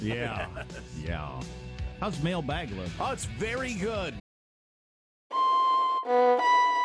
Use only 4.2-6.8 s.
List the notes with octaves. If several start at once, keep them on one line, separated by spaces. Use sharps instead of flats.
C6
B3
B5